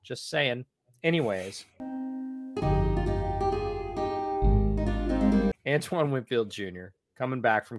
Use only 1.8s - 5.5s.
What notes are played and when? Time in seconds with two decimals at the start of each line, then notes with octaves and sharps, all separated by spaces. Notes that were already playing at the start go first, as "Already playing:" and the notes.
Already playing: C4 D#4
2.57 G#4
2.62 G1 F2 D3 F3 D#4 G4
2.97 F4
3.06 D#4 G4
3.41 G4
3.52 F4 G#4
3.96 D#4 G4
4.42 G#1 G#2 D#3
4.77 D#4
4.86 D4 F4
5.09 C4 D#4
5.21 G#3
5.32 G3 A#3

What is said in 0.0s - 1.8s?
Just saying. Anyways,